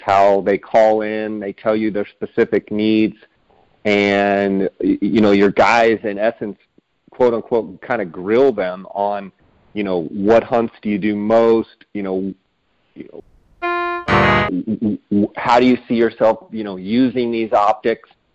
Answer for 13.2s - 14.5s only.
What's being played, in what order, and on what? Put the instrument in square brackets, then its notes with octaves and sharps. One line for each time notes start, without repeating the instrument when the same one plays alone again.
[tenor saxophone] F4
[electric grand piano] D2 G2 A#2 [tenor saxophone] D3
[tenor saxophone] G#3